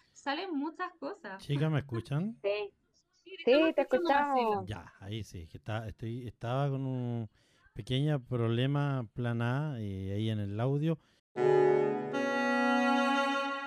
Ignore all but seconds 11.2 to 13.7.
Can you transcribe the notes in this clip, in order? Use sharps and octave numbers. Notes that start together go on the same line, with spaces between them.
B2 D3 A3 G#4
B3 C#4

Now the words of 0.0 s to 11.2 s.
Salen muchas cosas. Chicas, ¿me escuchan? Sí. Sí, te escuchamos. Ya, ahí sí, que está, estoy, estaba con un pequeño problema plan A eh, ahí en el audio,